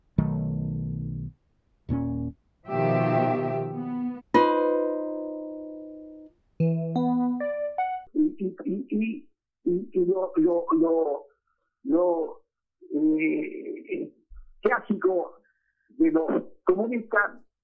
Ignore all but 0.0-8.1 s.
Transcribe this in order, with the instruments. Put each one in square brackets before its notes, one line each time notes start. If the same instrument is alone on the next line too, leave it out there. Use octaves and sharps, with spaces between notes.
[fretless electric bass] B1 D#3 F#3 A3
D#1 A#2 A#3 C#4
[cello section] B2 D#3 F3 G4 E5
B3
[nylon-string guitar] D#4 B4 C5 [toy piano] F4
[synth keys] E3
B3
D5
F#5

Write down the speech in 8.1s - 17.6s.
Y, y, y, y lo, lo, lo, lo eh, clásico de los comunistas